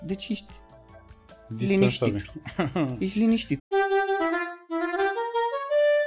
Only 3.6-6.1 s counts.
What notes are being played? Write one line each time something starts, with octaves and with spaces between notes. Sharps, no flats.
G4
G4
G4
E4
F4
E4
F4
F4
G4
A#4
A#4
C#5
D5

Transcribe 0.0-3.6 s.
Deci ești Dispensabil. Liniștit. Ești liniștit.